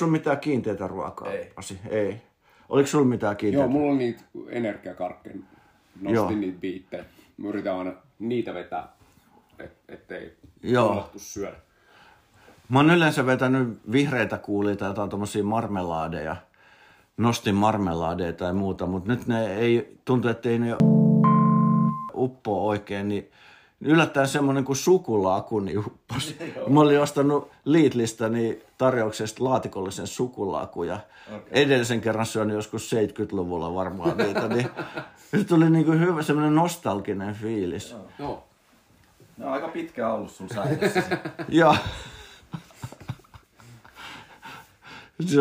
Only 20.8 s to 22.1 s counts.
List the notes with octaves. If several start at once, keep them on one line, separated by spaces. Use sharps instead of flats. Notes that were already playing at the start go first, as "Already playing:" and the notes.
Already playing: D3 F3 A3
C6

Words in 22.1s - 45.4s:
uppoa oikein, niin yllättäen semmonen kuin sukulaaku niin uppos. Mä olin ostanut Lidlistä niin tarjouksesta laatikollisen sukulaaku ja okay. edellisen kerran syönyt joskus 70-luvulla varmaan niitä, niin se tuli niinku hyvä semmoinen nostalginen fiilis. Joo. Ne on aika pitkään ollut sun säilössä. Joo. Se